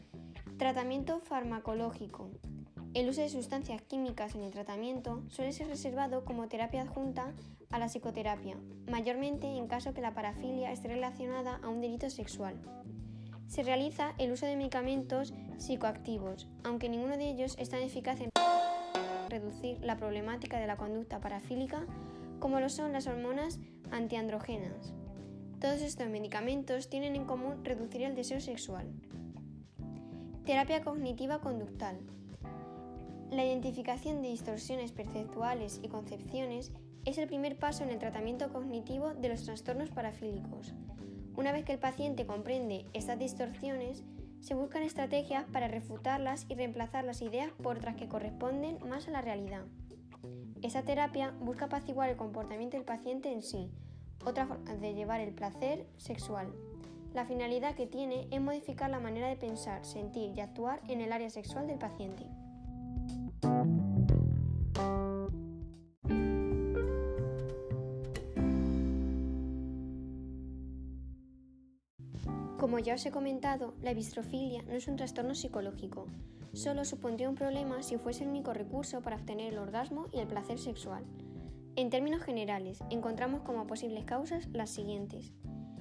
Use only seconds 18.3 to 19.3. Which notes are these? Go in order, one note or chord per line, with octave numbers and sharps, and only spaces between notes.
F4
F#3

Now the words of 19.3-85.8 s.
reducir la problemática de la conducta parafílica como lo son las hormonas antiandrógenas. Todos estos medicamentos tienen en común reducir el deseo sexual. Terapia cognitiva conductal. La identificación de distorsiones perceptuales y concepciones es el primer paso en el tratamiento cognitivo de los trastornos parafílicos. Una vez que el paciente comprende estas distorsiones, se buscan estrategias para refutarlas y reemplazar las ideas por otras que corresponden más a la realidad. Esa terapia busca apaciguar el comportamiento del paciente en sí, otra forma de llevar el placer sexual. La finalidad que tiene es modificar la manera de pensar, sentir y actuar en el área sexual del paciente. Como ya os he comentado, la bistrofilia no es un trastorno psicológico, solo supondría un problema si fuese el único recurso para obtener el orgasmo y el placer sexual. En términos generales, encontramos como posibles causas las siguientes.